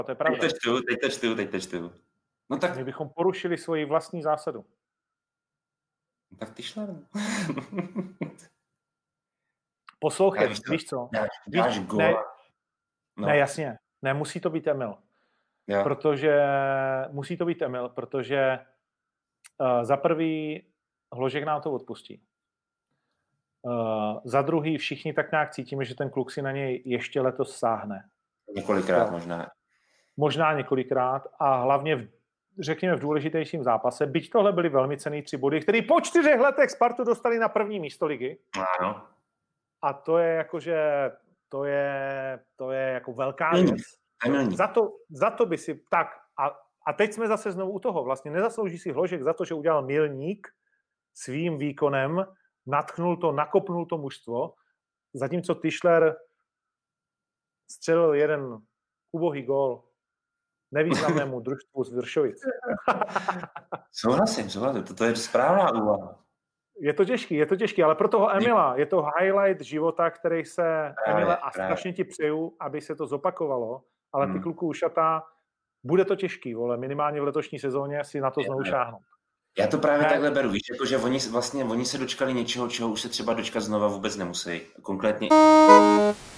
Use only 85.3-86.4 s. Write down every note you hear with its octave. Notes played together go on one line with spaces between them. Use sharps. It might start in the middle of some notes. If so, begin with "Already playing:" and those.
Already playing: D#4
G#3 B4 B5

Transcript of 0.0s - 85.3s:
to je pravda. Teď to čtu, teď to čtu, teď to čtu. No tak... My bychom porušili svoji vlastní zásadu. No tak ty šle. Poslouchej, víš, víš co? Dáš, víš, ne, no. ne, jasně. Ne, musí to být Emil. Jo. Protože musí to být Emil, protože uh, za prvý Hložek nám to odpustí. Uh, za druhý, všichni tak nějak cítíme, že ten kluk si na něj ještě letos sáhne. Několikrát to, možná. Možná několikrát a hlavně v, řekněme v důležitějším zápase, byť tohle byly velmi cený tři body, který po čtyřech letech Spartu dostali na první místo ligy. Ano. A to je jakože, to je, to je jako velká věc. Za to, za to by si, tak a, a teď jsme zase znovu u toho, vlastně nezaslouží si Hložek za to, že udělal milník svým výkonem natchnul to, nakopnul to mužstvo, zatímco Tischler střelil jeden ubohý gól nevýznamnému družstvu z Vršovic. souhlasím, souhlasím. Toto je správná úvaha. Je to těžký, je to těžký, ale pro toho Emila je to highlight života, který se Emile a strašně ti přeju, aby se to zopakovalo, ale ty hmm. kluku ušatá, bude to těžký, vole, minimálně v letošní sezóně si na to znovu šáhnout. Já to právě ne. takhle beru, víš, jako, že oni vlastně oni se dočkali něčeho, čeho už se třeba dočkat znova vůbec nemusí. Konkrétně